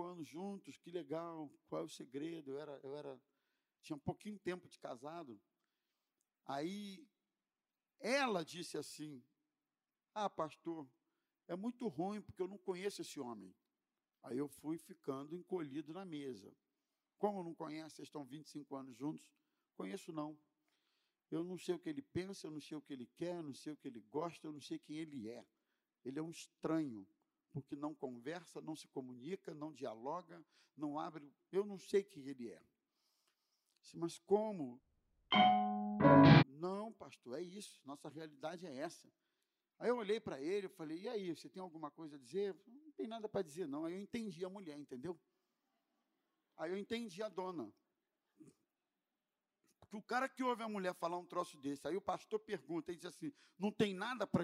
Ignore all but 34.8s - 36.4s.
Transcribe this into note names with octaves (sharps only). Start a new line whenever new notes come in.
G#3 F#5 C6
G1 C#4
D2 B2 E3